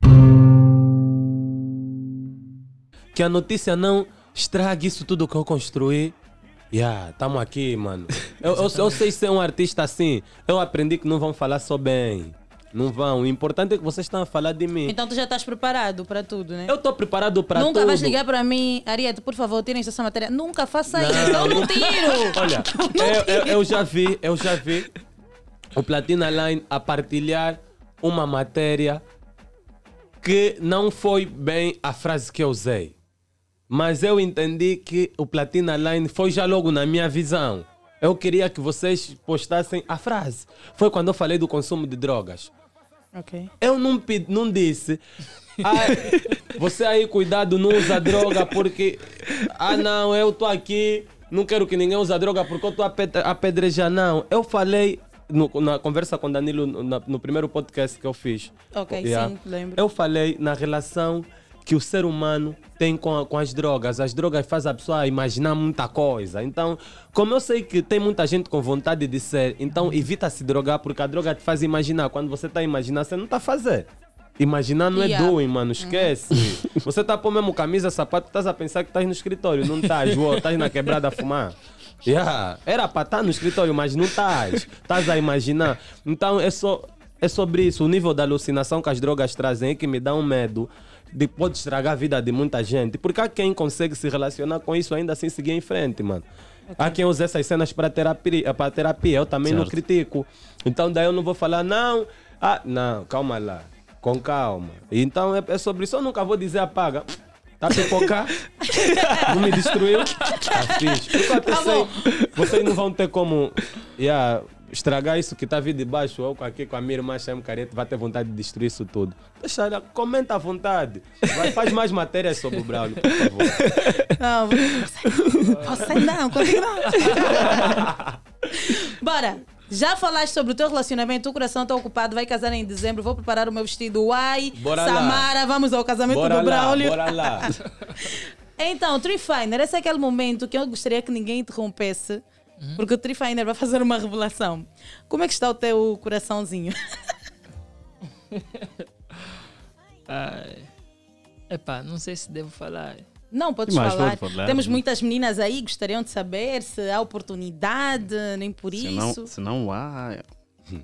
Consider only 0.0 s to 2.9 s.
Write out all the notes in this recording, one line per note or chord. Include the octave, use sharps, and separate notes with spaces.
A2 C3